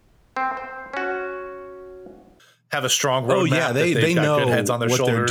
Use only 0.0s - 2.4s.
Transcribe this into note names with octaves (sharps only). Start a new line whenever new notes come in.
C4
C5
C#4 F#4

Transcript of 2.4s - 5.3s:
have a strong roadmap. Oh yeah, they they know heads on their what shoulders.